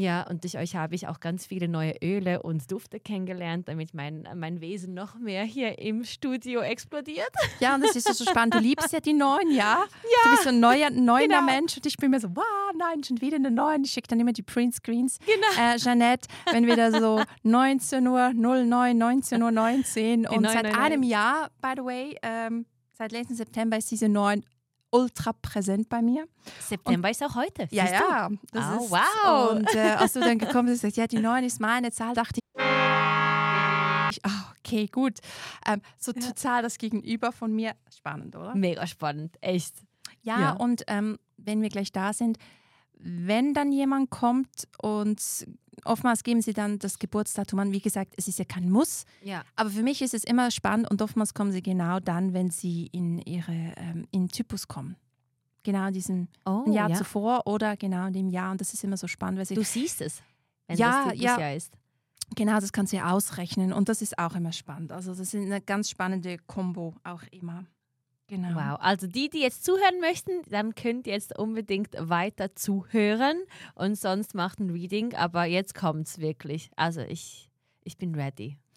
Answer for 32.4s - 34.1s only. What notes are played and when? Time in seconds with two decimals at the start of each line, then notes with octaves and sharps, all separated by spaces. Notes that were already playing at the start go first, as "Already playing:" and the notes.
32.57 D#3 G#3 C4 C#4 C5
33.52 G3 G4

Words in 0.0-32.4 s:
Ja, und durch euch habe ich auch ganz viele neue Öle und Dufte kennengelernt, damit mein, mein Wesen noch mehr hier im Studio explodiert. Ja, und das ist so spannend. Du liebst ja die neuen, ja? Ja. Du bist so ein neuer, neuer genau. Mensch und ich bin mir so, wow, nein, schon wieder eine neue. Ich schicke dann immer die Print-Screens. Genau. Äh, Jeanette, wenn wir da so 19 Uhr 09, 19 Uhr 19 und seit einem Jahr, by the way, ähm, seit letzten September ist diese 9 ultra präsent bei mir. September und, ist auch heute. Ja, ja. Oh, ist, wow. Und äh, als du dann gekommen bist, gesagt, ja, die 9 ist meine Zahl, dachte